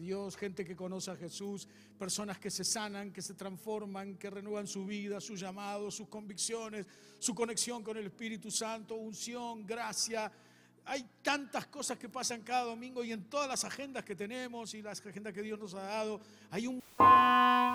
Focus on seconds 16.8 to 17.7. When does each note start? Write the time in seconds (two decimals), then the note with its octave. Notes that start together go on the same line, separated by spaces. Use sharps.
17.00 B3 C6